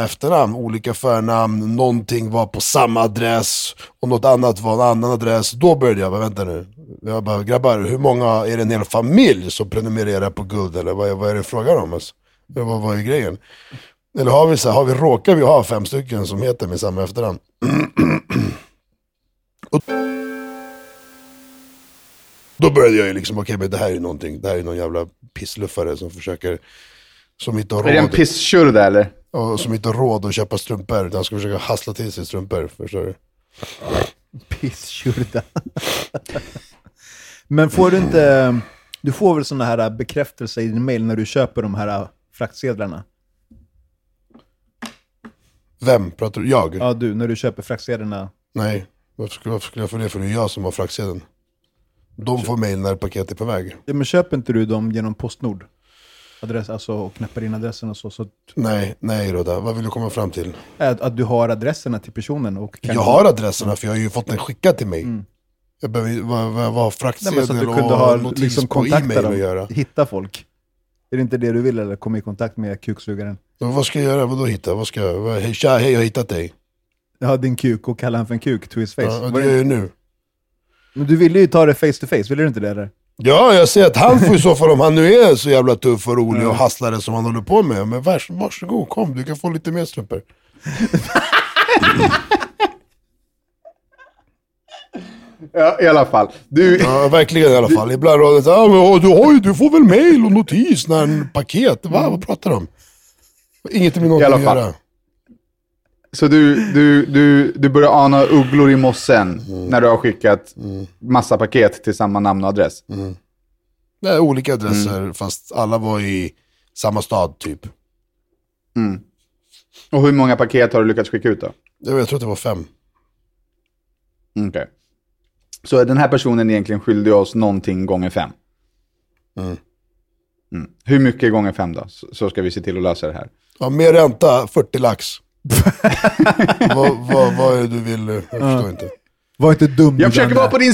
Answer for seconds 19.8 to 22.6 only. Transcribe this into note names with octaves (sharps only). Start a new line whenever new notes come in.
C4 A4 C#5 G5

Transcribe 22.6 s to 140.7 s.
då började jag ju liksom, okej men det här är någonting, det här är någon jävla pissluffare som försöker, som inte har är det en råd. pisstjurda eller? Och som inte har råd att köpa strumpor, utan ska försöka hassla till sig strumpor. Förstår du? Pisstjurda. Men får du inte... Du får väl sådana här bekräftelser i din mail när du köper de här fraktsedlarna? Vem pratar du? Jag? Ja, du, när du köper fraktsedlarna. Nej, varför skulle, varför skulle jag få det? För det är jag som har fraktsedeln. De får mail när paketet är på väg. Ja, men köper inte du dem genom Postnord? Adress, alltså och knappar in adressen och så. så att, Nej, nej Rodda, vad vill du komma fram till? att, att du har adresserna till personen och kan... Jag har adresserna för jag har ju fått den skickad till mig. Jag behöver vad, vad, vad har Nej, fraktsedel men så att du och kunde ha notis liksom på e-mail dem, att göra. hitta folk. Är det inte det du vill eller komma i kontakt med kuksugaren? Och vad ska jag göra? Vadå hitta? Vad ska jag? Tja, hej jag har hittat dig. Ja, din kuk och kalla han för en kuk to his face. Ja, det- gör jag ju nu. Men du ville ju ta det face to face, ville du inte det eller? Ja, jag säger att han får i så fall, om han nu är så jävla tuff och rolig och hasslare som han håller på med. Men vars, varsågod, kom, du kan få lite mer strumpor. Ja, i alla fall. Du, Ja, verkligen i alla fall. Ibland råder det ah, men, åh, du, ju, du får väl mail och notis när en paket. Va? Vad pratar du om? Inget med I någonting alla att fall. göra. Så du, du, du, du börjar ana ugglor i mossen när du har skickat massa paket till samma namn och adress. Det är olika adresser, fast alla var i samma stad typ. Och hur många paket har du lyckats skicka ut då? Jag, tror att det var fem. Okej. Så den här personen egentligen skyldig oss någonting gånger fem? Mm. Hur mycket gånger fem då? Så, ska vi se till att lösa det här. Ja, mer ränta, 40 lax. vad, vad, vad är det du vill? Jag förstår inte. Var inte dum Jag försöker vara på din